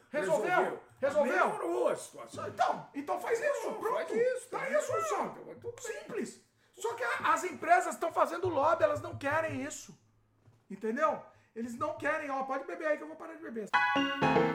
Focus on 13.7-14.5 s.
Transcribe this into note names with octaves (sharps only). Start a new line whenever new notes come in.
G#5 B5 C#6 F#6 G#6 B6
C#4 F7
D#2 A3 C4 G#5
E3 A#3 C4 A4